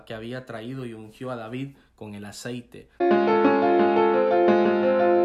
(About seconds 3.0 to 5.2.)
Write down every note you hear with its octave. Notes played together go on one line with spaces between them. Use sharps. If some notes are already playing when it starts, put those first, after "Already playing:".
Already playing: C#4 F4
G#3
A4
C#4
F4
G#3
A4
C4
F4
G#3
G#3
C4
F4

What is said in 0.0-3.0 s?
que había traído y ungió a David con el aceite.